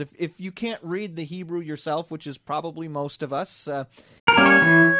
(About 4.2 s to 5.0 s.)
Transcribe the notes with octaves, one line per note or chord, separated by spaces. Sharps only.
A#4
G3 A#3 C#4
C#5
E3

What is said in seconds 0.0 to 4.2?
If if you can't read the Hebrew yourself, which is probably most of us, uh,